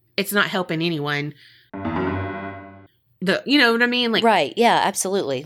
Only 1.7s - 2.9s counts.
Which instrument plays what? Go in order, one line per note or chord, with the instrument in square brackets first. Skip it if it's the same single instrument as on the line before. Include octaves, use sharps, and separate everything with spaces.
[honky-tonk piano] G2
E2
F#2
G2